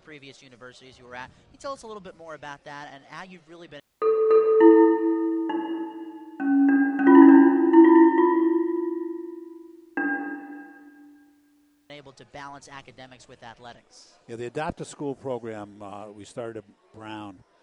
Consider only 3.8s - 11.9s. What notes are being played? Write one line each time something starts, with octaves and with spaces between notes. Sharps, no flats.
A4
A4
E4
D#4
C#4
D4
C#4
F4
E4
D#4
D4
E4
F4
E4
F4
D4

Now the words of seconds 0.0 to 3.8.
previous universities you were at. Can you tell us a little bit more about that and how you've really been